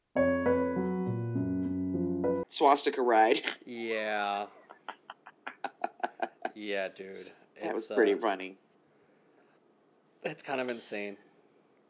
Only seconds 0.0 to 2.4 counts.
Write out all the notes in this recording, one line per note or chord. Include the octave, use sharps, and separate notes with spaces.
F2 C#5
F2 B4
F#3
A#2
F#2
F#2
F3
B4